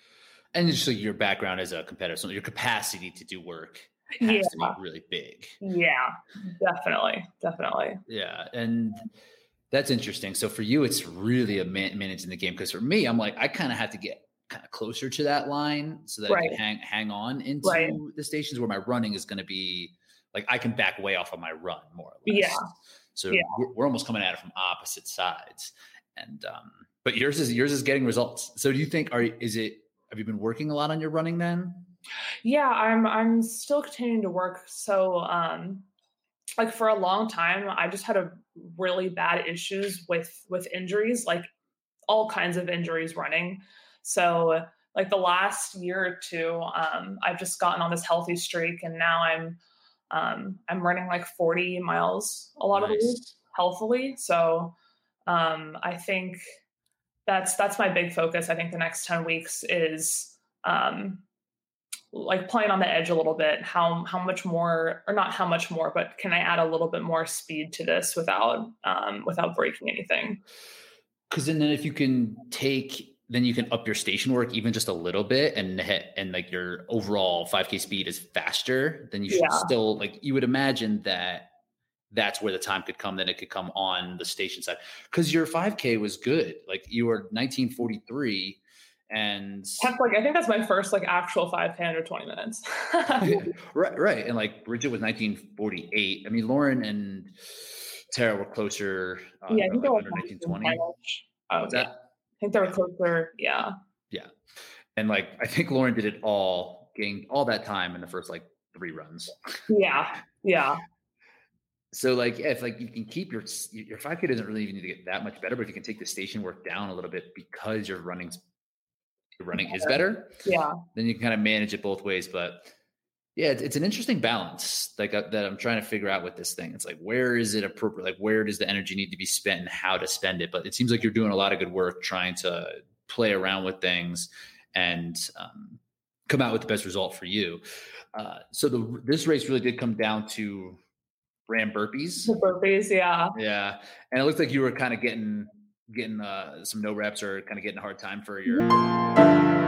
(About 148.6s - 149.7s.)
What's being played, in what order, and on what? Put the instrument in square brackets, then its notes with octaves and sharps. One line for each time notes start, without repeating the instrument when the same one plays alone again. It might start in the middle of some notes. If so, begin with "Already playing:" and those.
Already playing: [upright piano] A#2 F3
C6
G2 D3 F3 E5